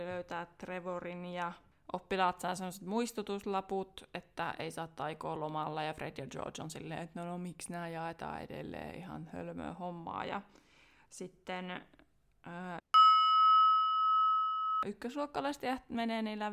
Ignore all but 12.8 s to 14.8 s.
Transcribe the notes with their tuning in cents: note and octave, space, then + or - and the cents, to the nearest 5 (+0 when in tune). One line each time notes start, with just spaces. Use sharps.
E6 -45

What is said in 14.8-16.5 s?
ykkösluokkalaiset menee niillä